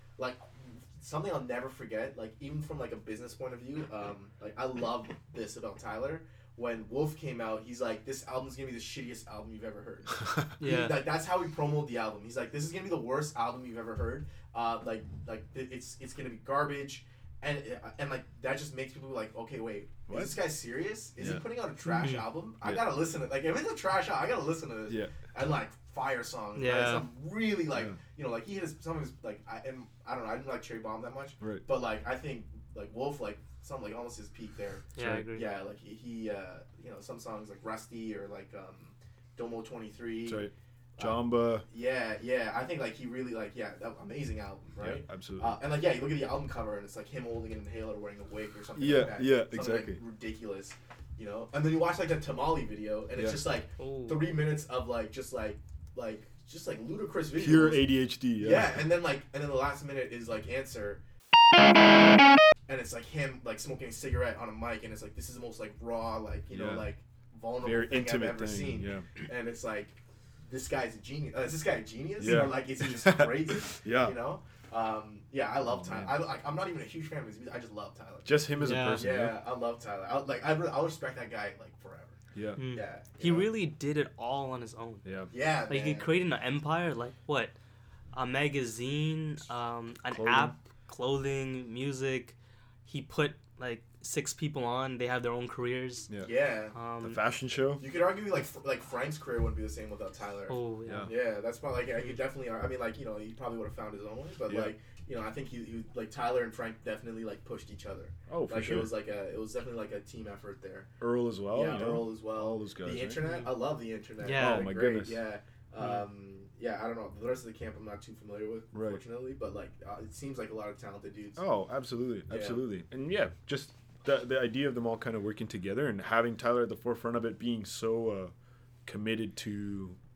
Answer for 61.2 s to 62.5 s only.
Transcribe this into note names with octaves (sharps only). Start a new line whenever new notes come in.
A#5
G#3 F4
G#3 E4
C#4
D#5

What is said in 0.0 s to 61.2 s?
like something I'll never forget. Like even from like a business point of view, um, like I love this about Tyler. When Wolf came out, he's like, "This album's gonna be the shittiest album you've ever heard." He- Yeah. like that's how he promoted the album. He's like, "This is gonna be the worst album you've ever heard. Uh, like, like th- it's it's gonna be garbage." And and like that just makes people like, okay, wait, What? is this guy serious? Is he putting out a trash Mhm. album? I Yeah. gotta listen to like if it's a trash album, I gotta listen to this. yeah, And like fire songs, Yeah. yeah. Some really like Yeah. you know like he has some of his like I and I don't know I didn't like Cherry Bomb that much, right. but like I think like Wolf like some like almost his peak there. Yeah, I agree. Yeah, like he, he uh, you know, some songs like Rusty or like um Domo Twenty Three. Right. Jamba. Yeah, yeah. I think like he really like yeah, that amazing album, right? Yeah, absolutely. Uh, and like yeah, you look at the album cover and it's like him holding an inhaler wearing a wig or something. Yeah, like that. yeah, Something, exactly. Like, ridiculous, you know. And then you watch like the Tamale video and it's Yeah. just like Oh. three minutes of like just like like just like ludicrous videos. Pure ADHD. Yeah. Yeah. and then like and then the last minute is like answer,